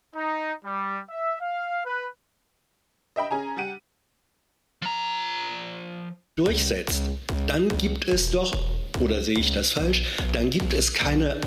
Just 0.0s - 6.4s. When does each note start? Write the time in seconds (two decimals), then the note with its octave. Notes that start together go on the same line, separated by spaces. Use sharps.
0.15 D#4
0.65 G3
1.09 E5
1.41 F5
1.85 B4
3.16 D#5 E5 G5 B5
3.31 C#4 G#4 G#5 A#5
3.57 G3 G4 F#5 D#7
4.82 F3 A#5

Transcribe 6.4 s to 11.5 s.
durchsetzt? Dann gibt es doch oder sehe ich das falsch? Dann gibt es keine